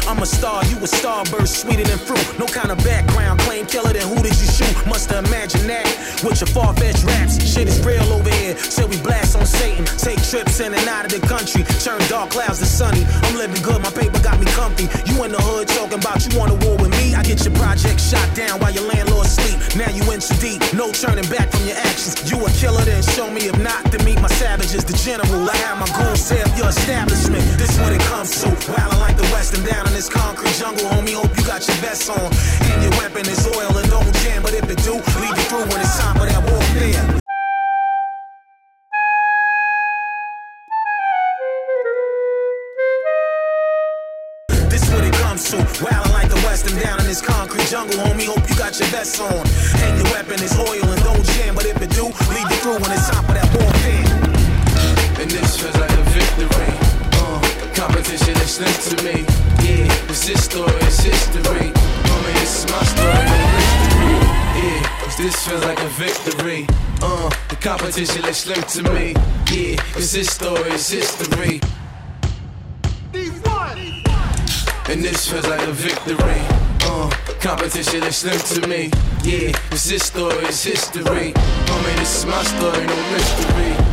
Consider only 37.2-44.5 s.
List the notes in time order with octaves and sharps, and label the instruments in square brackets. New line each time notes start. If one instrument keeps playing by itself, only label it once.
[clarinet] G5
G#5
A5
G#5
G5
F#5
C5
C5
B4
A#4
B4
C5
D#5